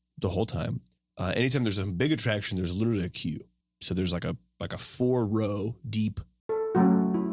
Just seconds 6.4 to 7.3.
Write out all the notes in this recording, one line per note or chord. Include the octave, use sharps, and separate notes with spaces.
A4
F#3 A3 C#4 F#4
E4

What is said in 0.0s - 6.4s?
the whole time. Uh, anytime there's a big attraction, there's literally a queue. So there's like a like a four row deep